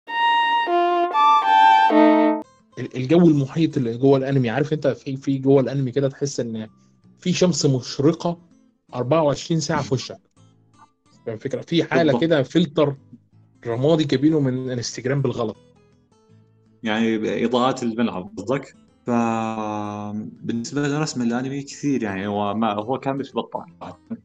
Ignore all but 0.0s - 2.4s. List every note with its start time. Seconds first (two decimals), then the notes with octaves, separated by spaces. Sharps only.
0.11 A#5
0.70 F4
1.14 A5 D6
1.44 G5 A5
1.93 A3 D#4